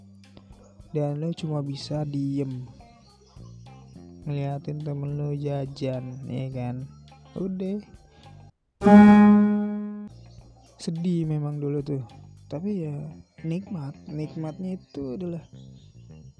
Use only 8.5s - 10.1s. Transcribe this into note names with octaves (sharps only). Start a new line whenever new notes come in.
G#3